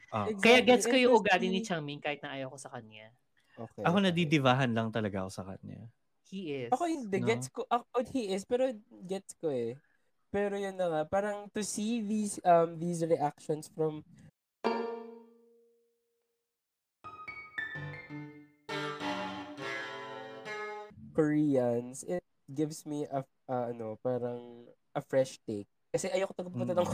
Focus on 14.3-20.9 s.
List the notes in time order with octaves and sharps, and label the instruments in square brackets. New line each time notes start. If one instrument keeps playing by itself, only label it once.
[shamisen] A#3 A4 A#4
[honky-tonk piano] D#6
C#7
A6
G1
C7
D3
[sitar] D3 G3 A4
F#2 A#2
A2 C3
G#3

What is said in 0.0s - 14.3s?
Ah. Exactly. Kaya gets ko yung ugali ni Changmin kahit na ayaw ko sa kanya. Okay. Ako okay. nadidivahan lang talaga ako sa kanya. He is. Ako hindi, No? gets ko, ako, oh, he is, pero gets ko eh. Pero yun na nga, parang to see these um these reactions from